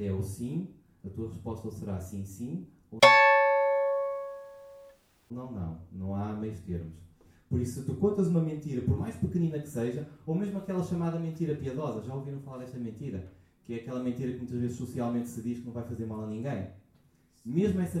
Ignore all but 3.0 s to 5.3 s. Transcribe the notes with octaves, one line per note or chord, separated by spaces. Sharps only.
C#5 A5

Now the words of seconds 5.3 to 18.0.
não, não. Não há meios termos. Por isso, se tu contas uma mentira, por mais pequenina que seja, ou mesmo aquela chamada mentira piedosa, já ouviram falar desta mentira? Que é aquela mentira que muitas vezes socialmente se diz que não vai fazer mal a ninguém. Mesmo essa